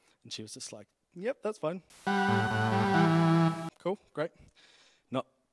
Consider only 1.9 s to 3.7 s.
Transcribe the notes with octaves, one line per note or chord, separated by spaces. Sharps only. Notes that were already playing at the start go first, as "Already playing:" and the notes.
G3 F#5
A2
A2
G3
E3 F#5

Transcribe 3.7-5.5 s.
Cool, great. Not